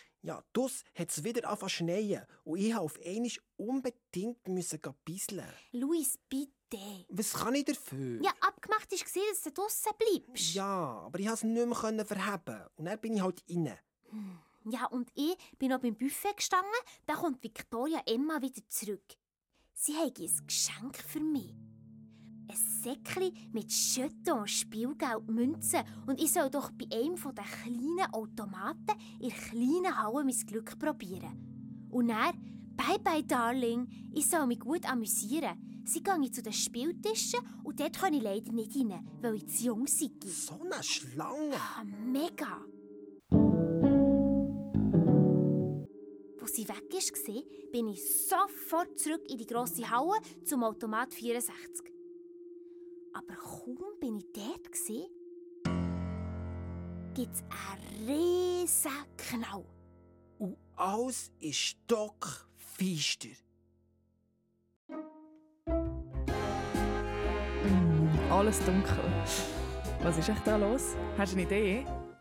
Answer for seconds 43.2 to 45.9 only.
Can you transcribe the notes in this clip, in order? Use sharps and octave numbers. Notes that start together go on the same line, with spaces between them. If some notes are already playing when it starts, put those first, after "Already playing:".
F1 G2 A3 D4
E3
G#1 C3 C#4
G#1
D#3 E3 G3
A2 D3 F#3 B3